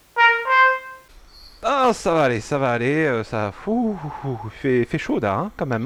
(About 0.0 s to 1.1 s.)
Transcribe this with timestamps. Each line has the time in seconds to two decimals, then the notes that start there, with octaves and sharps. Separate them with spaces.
0.18 A#4
0.47 C5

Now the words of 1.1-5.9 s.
Ah, ça va aller, ça va aller. euh, ça fou, fait, fait chaud là, hein, quand même.